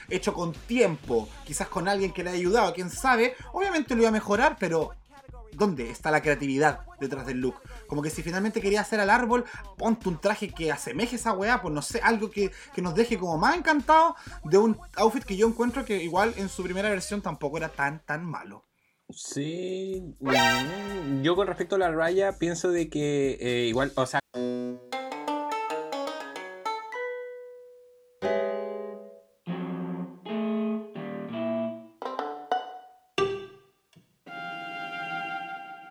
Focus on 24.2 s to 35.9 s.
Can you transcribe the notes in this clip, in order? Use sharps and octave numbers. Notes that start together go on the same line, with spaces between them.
B2
C4
D3
D4
A4
D#3
C#4
D#4
C#3
F#3
A4
B4 B5 B6
G#3 G4 G#4 B4 C#5 E5
F3 F#3 C4
A3 G#4
D#2 G3
A#2 E4
G3 C4
D3
F#5
G4
F5 G5